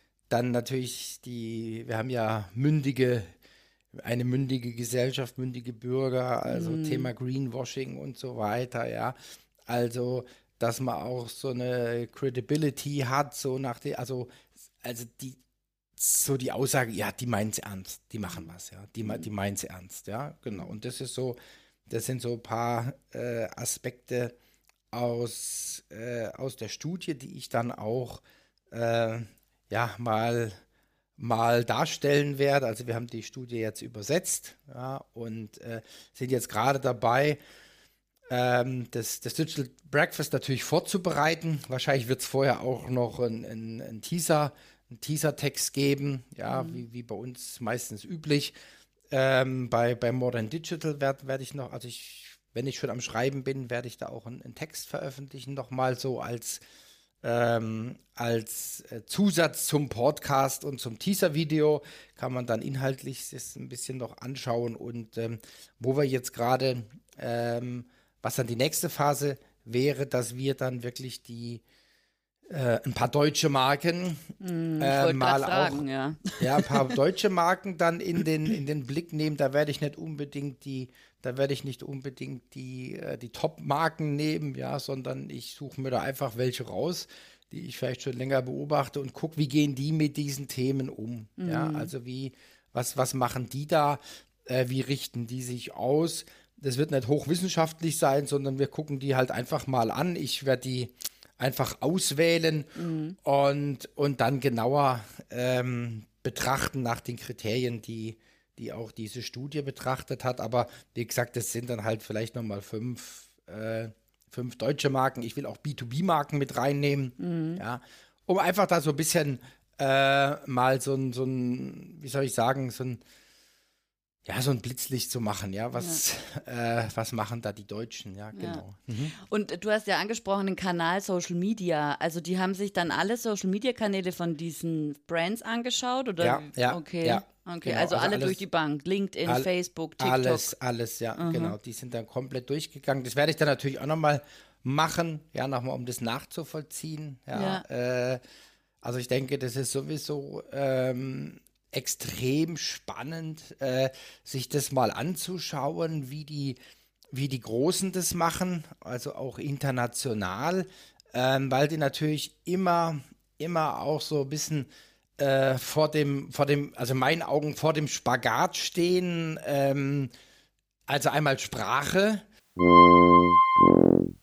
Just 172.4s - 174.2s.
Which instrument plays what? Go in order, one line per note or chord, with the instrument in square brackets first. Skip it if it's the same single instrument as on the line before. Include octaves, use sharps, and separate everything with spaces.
[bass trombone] F2 [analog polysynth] C6
[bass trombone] F1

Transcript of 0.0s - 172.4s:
dann natürlich die, wir haben ja mündige, eine mündige Gesellschaft, mündige Bürger, also mm. Thema Greenwashing und so weiter, ja. Also, dass man auch so eine Credibility hat, so nach der, also, also die, so die Aussage, ja, die meinen es ernst, die machen was, ja, die, die meinen es ernst, ja, genau. Und das ist so, das sind so ein paar äh, Aspekte aus, äh, aus der Studie, die ich dann auch äh, ja mal mal darstellen werde. Also wir haben die Studie jetzt übersetzt ja, und äh, sind jetzt gerade dabei, ähm, das, das Digital Breakfast natürlich vorzubereiten. Wahrscheinlich wird es vorher auch noch ein, ein, ein Teaser, einen Teaser-Text geben, ja, mhm. wie, wie bei uns meistens üblich. Ähm, bei, bei Modern Digital werde werd ich noch, also ich, wenn ich schon am Schreiben bin, werde ich da auch einen, einen Text veröffentlichen, nochmal so als, ähm, als äh, Zusatz zum Podcast und zum Teaser-Video kann man dann inhaltlich das ein bisschen noch anschauen und ähm, wo wir jetzt gerade, ähm, was dann die nächste Phase wäre, dass wir dann wirklich die äh, ein paar deutsche Marken Hm, äh, mal fragen, auch ja. ja ein paar deutsche Marken dann in den in den Blick nehmen. Da werde ich nicht unbedingt die da werde ich nicht unbedingt die äh, die Top Marken nehmen ja sondern ich suche mir da einfach welche raus die ich vielleicht schon länger beobachte und gucke wie gehen die mit diesen Themen um ja. Also wie was was machen die da äh, wie richten die sich aus das wird nicht hochwissenschaftlich sein sondern wir gucken die halt einfach mal an ich werde die einfach auswählen und, und dann genauer ähm, betrachten nach den Kriterien, die, die auch diese Studie betrachtet hat. Aber wie gesagt, das sind dann halt vielleicht nochmal fünf, äh, fünf deutsche Marken. Ich will auch B2B-Marken mit reinnehmen, ja, um einfach da so ein bisschen äh, mal so ein, so ein, wie soll ich sagen, so ein ja, so ein Blitzlicht zu machen, ja, was, Äh, was machen da die Deutschen, ja, genau. Und du hast ja angesprochen den Kanal Social Media. Also die haben sich dann alle Social Media Kanäle von diesen Brands angeschaut oder? Ja, ja, Okay. ja. Okay, Genau, also, also alle alles- durch die Bank. LinkedIn, All- Facebook, TikTok. Alles, alles, ja, genau. Die sind dann komplett durchgegangen. Das werde ich dann natürlich auch nochmal machen, ja, nochmal, um das nachzuvollziehen. Ja, Äh, also ich denke, das ist sowieso ähm, extrem spannend, äh, sich das mal anzuschauen, wie die, wie die Großen das machen, also auch international, ähm, weil die natürlich immer, immer auch so ein bisschen äh, vor dem, vor dem, also in meinen Augen vor dem Spagat stehen, ähm, also einmal Sprache,